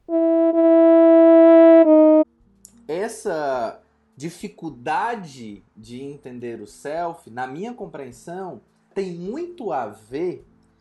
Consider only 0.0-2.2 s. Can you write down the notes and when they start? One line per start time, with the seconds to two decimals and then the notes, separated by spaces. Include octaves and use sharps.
0.10 E4
0.54 E4
1.85 D#4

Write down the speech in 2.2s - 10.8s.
essa dificuldade de entender o self, na minha compreensão, tem muito a ver